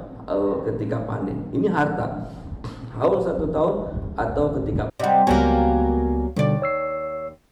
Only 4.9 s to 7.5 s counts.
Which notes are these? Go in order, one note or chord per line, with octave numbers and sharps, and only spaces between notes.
C3 G3 D5 D#5 F#5
C#2 F#3 G3 A#3 B3 G#5
D#2 B2 D3 G3 D5
C#5 E6 C7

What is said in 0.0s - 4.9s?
eh, ketika panen. Ini harta. Haul satu tahun atau ketika